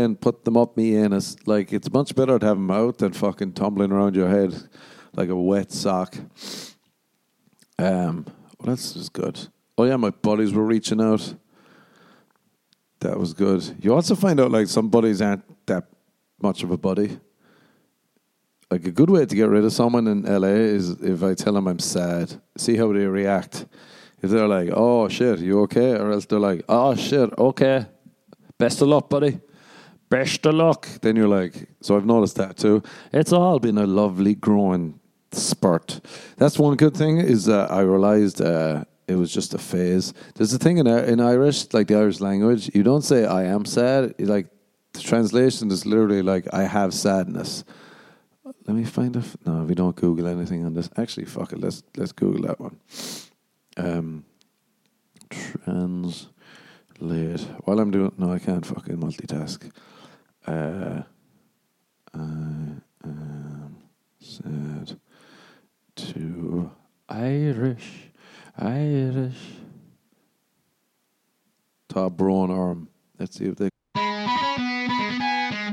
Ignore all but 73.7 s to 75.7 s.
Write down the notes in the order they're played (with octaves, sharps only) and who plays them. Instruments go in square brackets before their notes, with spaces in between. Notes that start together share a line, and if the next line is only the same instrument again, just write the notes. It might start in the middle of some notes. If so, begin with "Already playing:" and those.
[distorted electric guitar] G#3 [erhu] B5
[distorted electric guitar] B3 [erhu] B5
[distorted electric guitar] D#4
C#4
B3
[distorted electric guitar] B3 [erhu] B5
[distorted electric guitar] G#3
B3
[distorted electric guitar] B3 [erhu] G#5
[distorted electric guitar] G#3